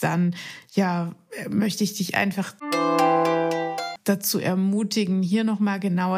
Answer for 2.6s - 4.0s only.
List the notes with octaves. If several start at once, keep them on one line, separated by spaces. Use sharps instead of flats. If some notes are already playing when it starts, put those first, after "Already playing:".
Already playing: D4
E3 C5
G4
G4
G4
F5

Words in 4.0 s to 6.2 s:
dazu ermutigen, hier nochmal genauer